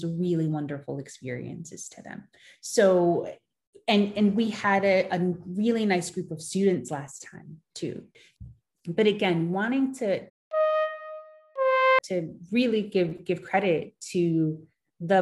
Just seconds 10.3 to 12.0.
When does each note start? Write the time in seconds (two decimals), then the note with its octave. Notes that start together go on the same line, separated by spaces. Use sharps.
10.54 D#5
11.59 C5